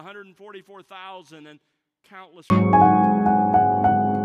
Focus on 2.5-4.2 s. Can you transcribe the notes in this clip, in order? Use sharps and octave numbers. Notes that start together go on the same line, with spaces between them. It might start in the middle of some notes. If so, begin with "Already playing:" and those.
Already playing: G#2 F#3 C#6
G#5
F#5
F#5
F#5
F#5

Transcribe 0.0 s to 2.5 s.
144,000 and countless